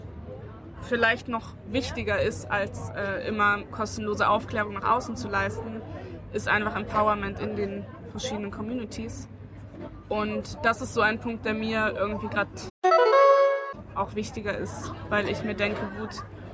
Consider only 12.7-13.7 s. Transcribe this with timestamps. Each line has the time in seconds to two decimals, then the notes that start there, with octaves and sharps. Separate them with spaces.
12.84 F#4
12.91 E5
12.98 B4
13.05 A4
13.12 C#5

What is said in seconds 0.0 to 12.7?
vielleicht noch wichtiger ist, als äh, immer kostenlose Aufklärung nach außen zu leisten, ist einfach Empowerment in den verschiedenen Communities. Und das ist so ein Punkt, der mir irgendwie gerade